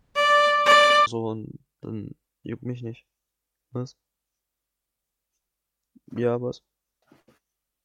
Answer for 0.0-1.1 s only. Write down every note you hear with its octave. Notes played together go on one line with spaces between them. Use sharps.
D5
D5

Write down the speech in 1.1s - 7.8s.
so und dann juckt mich nicht. Was? Ja, was?